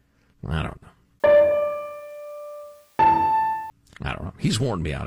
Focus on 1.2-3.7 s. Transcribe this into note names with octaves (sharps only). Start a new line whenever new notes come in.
D5
A5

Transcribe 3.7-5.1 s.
I don't know. He's worn me out.